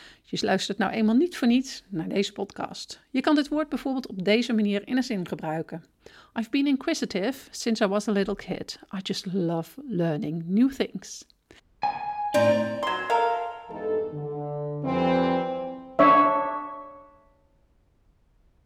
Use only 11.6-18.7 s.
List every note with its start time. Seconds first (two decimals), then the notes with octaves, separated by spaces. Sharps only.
11.83 G#5
12.34 A2 C4 D#4 D5 A#5
12.83 F#3 C6
13.10 A4 A#4 F5
13.69 E2 G2 E3 G#3 D#4 A4
14.13 D3
14.83 F2 E3 G3 C4
15.99 D4 C#5 E5